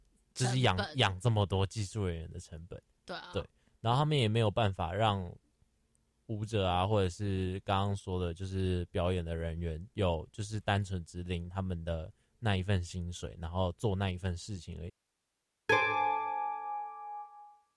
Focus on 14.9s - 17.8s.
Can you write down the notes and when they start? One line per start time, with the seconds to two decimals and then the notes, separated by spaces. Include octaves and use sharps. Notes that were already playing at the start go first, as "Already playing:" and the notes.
15.69 A4 C5 G#5 D6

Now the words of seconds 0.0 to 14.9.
就是养养这么多技术人员的成本。对啊，对。然后他们也没有办法让舞者啊，或者是刚刚说的，就是表演的人员有，就是单纯只领他们的那一份薪水，然后做那一份事情而已。